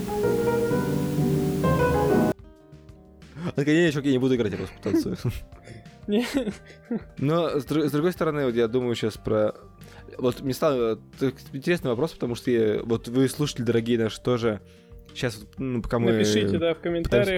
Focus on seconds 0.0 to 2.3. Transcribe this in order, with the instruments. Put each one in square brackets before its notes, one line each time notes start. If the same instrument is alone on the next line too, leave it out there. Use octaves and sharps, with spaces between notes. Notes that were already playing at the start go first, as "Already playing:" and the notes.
Already playing: [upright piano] B1 G#3
[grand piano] G#4
[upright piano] B2 G#3 B3 D#4 F#4 [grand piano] A#4
[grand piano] A#4
[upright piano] F#2 D3 G3 B3 D4 [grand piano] B4
[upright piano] D#2 D3 F#3 B3
[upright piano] E1 E2 C#3 [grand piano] C5
[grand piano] B4
G#4
[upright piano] A2 F#3 B3 D#4 [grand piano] F#4